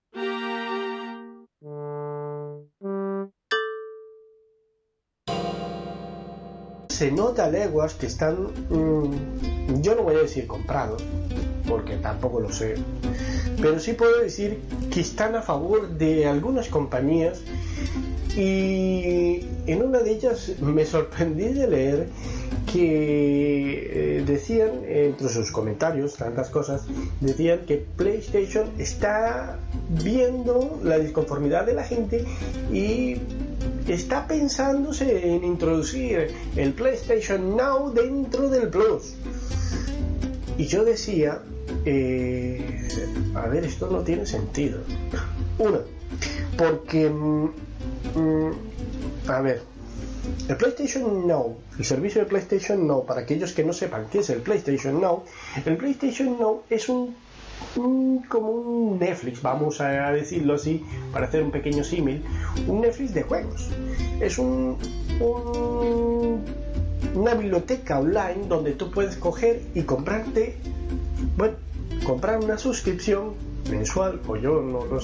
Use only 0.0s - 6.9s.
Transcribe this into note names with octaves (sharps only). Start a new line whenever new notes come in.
A#3 G4 A#5
D3
G3
A4 D6 G6 A6
C#2 G2 D#3 F3 F5 B5